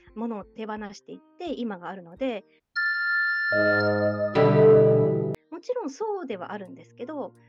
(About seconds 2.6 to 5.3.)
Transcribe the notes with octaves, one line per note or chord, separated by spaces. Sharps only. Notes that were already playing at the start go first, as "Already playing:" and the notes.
F6 A6
G#2 D#5
B2 D3 G3 E4 A4
E3 D4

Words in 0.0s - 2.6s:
ものを手放していって今があるので